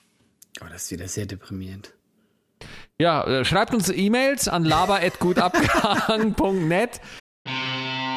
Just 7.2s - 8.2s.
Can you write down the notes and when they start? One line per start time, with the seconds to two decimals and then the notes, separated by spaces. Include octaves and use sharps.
7.48 C3